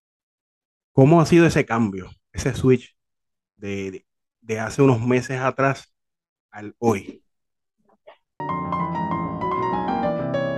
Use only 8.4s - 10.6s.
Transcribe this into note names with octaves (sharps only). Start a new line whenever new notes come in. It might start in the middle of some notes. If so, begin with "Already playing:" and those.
Already playing: D3 F#3 A#5
F2 C6
F2
C6
E3 B5
G#2 A#5
A1 C6
A1
F#3 B5
C6
B2 A#5
B1 G#5
A#3 G5
E3 D5
C3
C#5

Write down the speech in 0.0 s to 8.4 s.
¿Cómo ha sido ese cambio, ese switch de, de, de hace unos meses atrás al hoy?